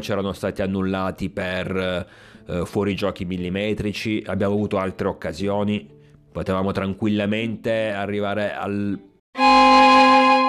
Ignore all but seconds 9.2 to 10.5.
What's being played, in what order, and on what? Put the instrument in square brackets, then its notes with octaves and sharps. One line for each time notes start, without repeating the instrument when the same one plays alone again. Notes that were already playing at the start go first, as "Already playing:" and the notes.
[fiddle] C4 G#5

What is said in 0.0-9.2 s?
c'erano stati annullati per eh, fuorigiochi millimetrici, abbiamo avuto altre occasioni, potevamo tranquillamente arrivare al,